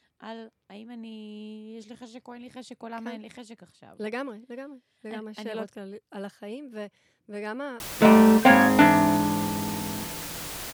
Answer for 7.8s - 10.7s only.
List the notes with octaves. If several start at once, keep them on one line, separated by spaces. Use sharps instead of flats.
G#2 G3 A3
G#2 A#3 C4 C#5 G5
E3 D4